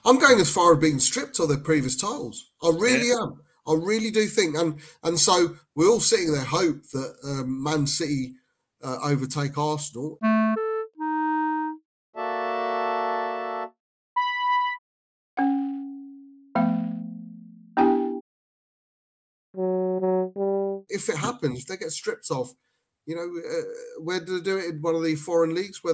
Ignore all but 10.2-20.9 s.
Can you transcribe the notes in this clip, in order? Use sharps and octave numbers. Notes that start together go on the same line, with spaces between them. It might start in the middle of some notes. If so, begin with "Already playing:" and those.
A3
A4
D#4
A#3 F#4 A4 D5 E5 A5
B5
C#4 F#5
F3 A3 B3 F5
B3 D4 E4 G4 G5 G#5
F#3
F#3
G3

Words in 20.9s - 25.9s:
If it happens, if they get stripped off, you know, uh, where do they do it in one of the foreign leagues where